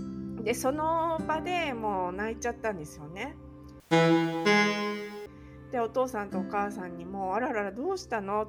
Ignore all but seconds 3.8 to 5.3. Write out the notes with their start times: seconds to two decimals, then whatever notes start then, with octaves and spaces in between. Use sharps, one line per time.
3.92 E3
4.46 G#3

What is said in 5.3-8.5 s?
でお父さんとお母さんにも「あらららどうしたの？